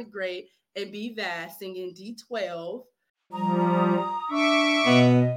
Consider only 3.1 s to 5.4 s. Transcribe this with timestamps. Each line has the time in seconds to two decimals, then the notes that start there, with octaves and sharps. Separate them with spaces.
3.32 F3 G3 A#5 D#6
4.31 D4 E5 C#6 D6 E6
4.86 B2 B3 D#5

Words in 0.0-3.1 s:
Great and B Vast singing D12.